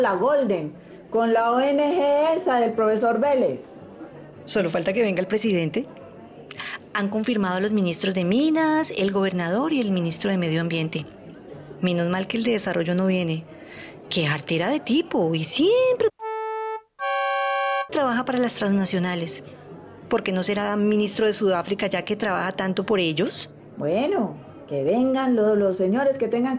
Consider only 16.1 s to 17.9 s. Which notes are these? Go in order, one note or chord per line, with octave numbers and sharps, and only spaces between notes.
A4
C#5 G5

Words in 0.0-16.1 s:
la Golden con la ONG esa del profesor Vélez. Solo falta que venga el presidente. Han confirmado los ministros de Minas, el gobernador y el ministro de Medio Ambiente. Menos mal que el de Desarrollo no viene, que artera de tipo y siempre